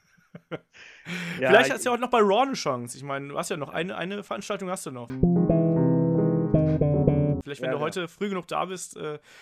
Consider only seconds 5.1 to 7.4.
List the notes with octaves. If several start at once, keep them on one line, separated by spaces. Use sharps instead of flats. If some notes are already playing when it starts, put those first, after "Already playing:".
Already playing: C3
F3
D#3 G#3
E3
C3
D#3 G#3
F1 D#3
D3
E2 C#3 F#3
D3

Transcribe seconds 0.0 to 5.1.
Ja, vielleicht ich- hast du ja auch noch bei Raw eine Chance. Ich meine, du hast ja noch eine, eine Veranstaltung hast du noch.